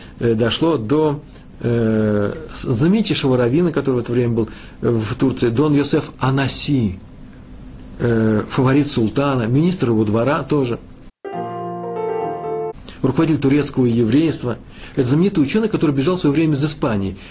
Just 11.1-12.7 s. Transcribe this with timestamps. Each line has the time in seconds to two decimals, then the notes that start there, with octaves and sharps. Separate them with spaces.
11.25 G4
11.33 A#2 F3 A#3 F4
11.83 A#4
11.96 A4
12.08 G4
12.21 D#2 D#3 A3 F4
12.43 A4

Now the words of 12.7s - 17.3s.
руководитель турецкого еврейства– это знаменитый ученый, который бежал в свое время из Испании.